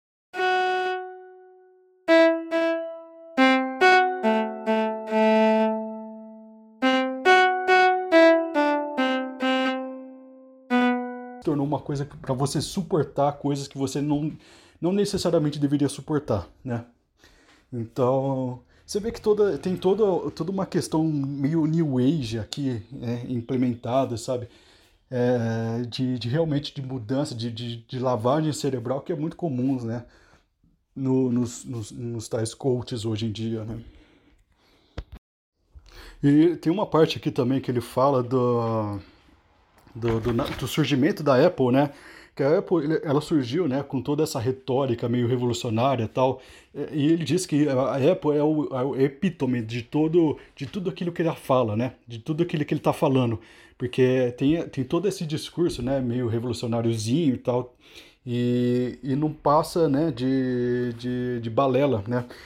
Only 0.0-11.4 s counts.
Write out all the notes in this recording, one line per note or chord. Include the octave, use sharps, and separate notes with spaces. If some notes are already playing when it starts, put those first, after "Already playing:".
F#4
E4
E4
C4
F#4
A3
A3
A3
C4
F#4
F#4
E4
D4
C4
C4
B3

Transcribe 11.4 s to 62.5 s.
tornou uma coisa para você suportar coisas que você não, não necessariamente deveria suportar, né? Então, você vê que toda, tem toda, toda uma questão meio new age aqui é, implementada, sabe? É, de, de realmente de mudança, de, de, de lavagem cerebral, que é muito comum, né? No, nos, nos, nos tais coaches hoje em dia, né? E tem uma parte aqui também que ele fala do, do, do, do surgimento da Apple, né? Que a Apple ela surgiu né, com toda essa retórica meio revolucionária e tal, e ele diz que a Apple é o, é o epítome de, todo, de tudo aquilo que ele fala, né, de tudo aquilo que ele está falando, porque tem, tem todo esse discurso né, meio revolucionáriozinho e tal, e, e não passa né, de, de, de balela, né,